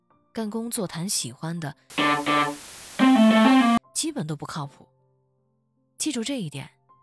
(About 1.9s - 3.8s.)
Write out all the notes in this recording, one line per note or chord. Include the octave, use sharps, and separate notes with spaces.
D3
D3
C4
A3
A3
C4
A#3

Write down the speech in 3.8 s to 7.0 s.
基本都不靠谱。记住这一点，